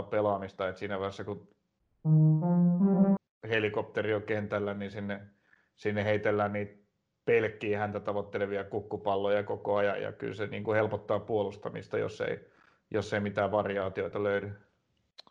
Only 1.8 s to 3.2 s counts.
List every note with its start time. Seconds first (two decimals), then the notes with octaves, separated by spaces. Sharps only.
2.04 D#3
2.41 F3
2.80 G3
2.93 F3
2.98 G3